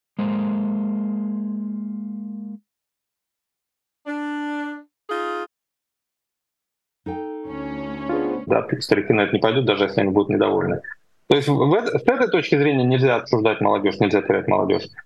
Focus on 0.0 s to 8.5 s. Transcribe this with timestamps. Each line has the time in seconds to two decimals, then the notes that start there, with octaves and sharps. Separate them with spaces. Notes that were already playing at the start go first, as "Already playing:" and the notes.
0.19 G#3 A#3 C5
4.06 D4
5.10 D#4 F4 G#4
7.06 D#4 A4 G5
7.47 D2 C#4
8.09 B3 D4 F4 G#4 C5